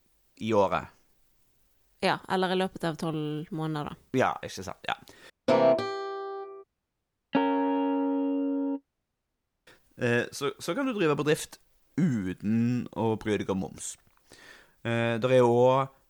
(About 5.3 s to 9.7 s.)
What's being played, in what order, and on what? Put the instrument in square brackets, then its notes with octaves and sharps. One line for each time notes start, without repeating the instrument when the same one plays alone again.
[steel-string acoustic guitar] C3 E3 A3 A#3 C4
G4
[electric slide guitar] C#4 A#4